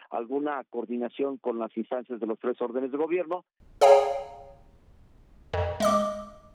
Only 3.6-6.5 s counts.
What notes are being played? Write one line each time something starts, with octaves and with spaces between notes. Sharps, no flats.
G#4 C#5 F5 G5 A#5
F2
G#3 D#5 D6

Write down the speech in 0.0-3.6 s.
alguna coordinación con las instancias de los tres órdenes de gobierno